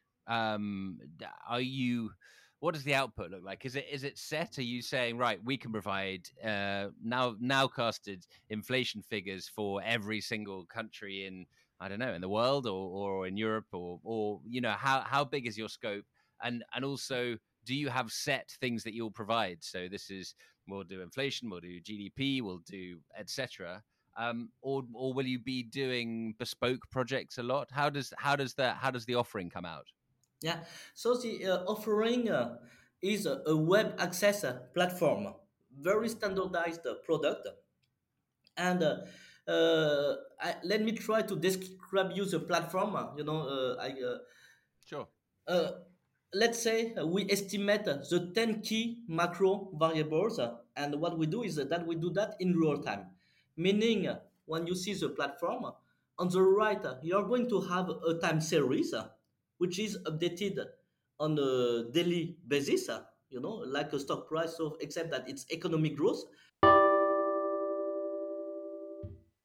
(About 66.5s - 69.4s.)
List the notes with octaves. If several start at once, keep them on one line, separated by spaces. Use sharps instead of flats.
E4 G4 D5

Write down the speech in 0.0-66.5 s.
um, are you what does the output look like is it is it set are you saying right we can provide uh, now now casted inflation figures for every single country in i don't know in the world or, or in europe or or you know how how big is your scope and and also do you have set things that you'll provide? So this is we'll do inflation, we'll do GDP, we'll do etc. Um, or or will you be doing bespoke projects a lot? How does how does the how does the offering come out? Yeah, so the uh, offering uh, is a, a web access platform, very standardized product. And uh, uh, I, let me try to describe you the platform. You know, uh, I sure. let's say we estimate the 10 key macro variables, and what we do is that we do that in real time, meaning when you see the platform on the right, you're going to have a time series which is updated on a daily basis, you know, like a stock price, so except that it's economic growth